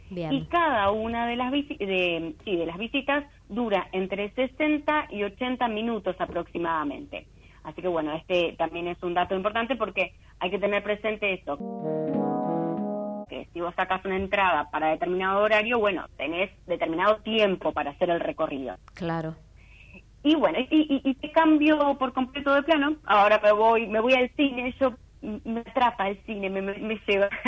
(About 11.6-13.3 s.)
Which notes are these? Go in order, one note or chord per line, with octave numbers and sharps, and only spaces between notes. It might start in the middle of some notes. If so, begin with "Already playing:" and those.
Already playing: G3 A#3
D#3
C#4
G#3 B3
E3
G#3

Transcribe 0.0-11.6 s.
Bien. Y cada una de las, de, sí, de las visitas dura entre 60 y 80 minutos aproximadamente. Así que bueno, este también es un dato importante porque hay que tener presente eso,